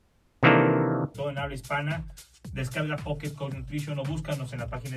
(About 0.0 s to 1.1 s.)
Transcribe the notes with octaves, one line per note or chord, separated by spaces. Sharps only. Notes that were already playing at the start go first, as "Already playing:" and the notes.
C3 D#3 E3 A#3 D4 A4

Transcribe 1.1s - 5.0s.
todo en habla hispana? Descarga Pocket Coach Nutrition o búscanos en la página